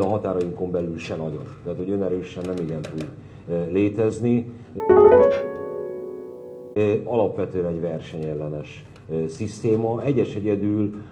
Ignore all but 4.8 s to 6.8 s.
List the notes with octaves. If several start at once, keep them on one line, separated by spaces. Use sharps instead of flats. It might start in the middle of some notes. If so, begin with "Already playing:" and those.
Already playing: A4
F#4
G#4
A4
B4
C#5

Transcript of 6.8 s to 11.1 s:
Alapvetően egy versenyellenes szisztéma. Egyes egyedül